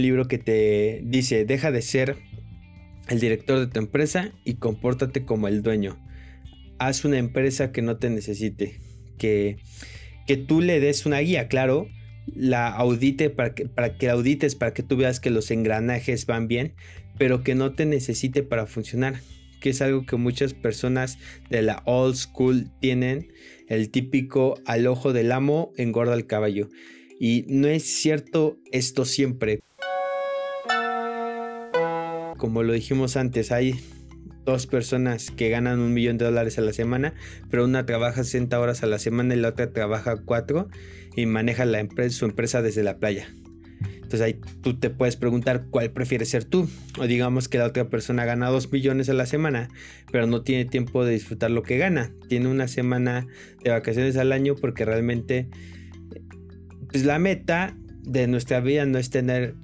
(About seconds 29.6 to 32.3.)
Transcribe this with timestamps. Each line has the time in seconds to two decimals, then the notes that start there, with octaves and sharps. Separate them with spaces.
29.82 C#5 F#5
30.69 A#3 F#5 E6 A6
31.74 E3 B4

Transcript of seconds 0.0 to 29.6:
libro que te dice, deja de ser el director de tu empresa y compórtate como el dueño. Haz una empresa que no te necesite, que, que tú le des una guía, claro, la audite para que, para que audites, para que tú veas que los engranajes van bien, pero que no te necesite para funcionar que es algo que muchas personas de la old school tienen, el típico al ojo del amo engorda el caballo. Y no es cierto esto siempre,